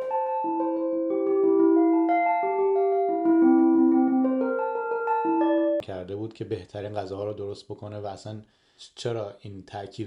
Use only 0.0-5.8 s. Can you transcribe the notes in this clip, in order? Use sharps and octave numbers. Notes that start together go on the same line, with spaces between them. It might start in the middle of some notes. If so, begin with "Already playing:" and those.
Already playing: C5
A5
A5
E4
C5
C5
E4
G4
G4
E4
E4
F5
A5
F5
A5
G4
G4
F5
F5
E4
E4
C4
E4
C4
C4
C4
C5
A#4
A5
A#4
A#4
A5
E4
D5
D5